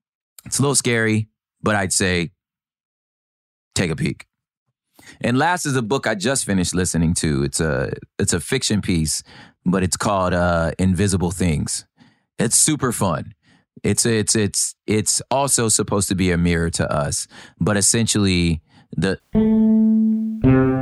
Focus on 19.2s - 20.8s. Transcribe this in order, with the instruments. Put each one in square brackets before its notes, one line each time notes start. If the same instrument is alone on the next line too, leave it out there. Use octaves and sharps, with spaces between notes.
[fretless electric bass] A3
C3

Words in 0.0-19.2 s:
it's a little scary, but I'd say take a peek. And last is a book I just finished listening to. It's a it's a fiction piece, but it's called uh, Invisible Things. It's super fun. It's it's it's it's also supposed to be a mirror to us, but essentially the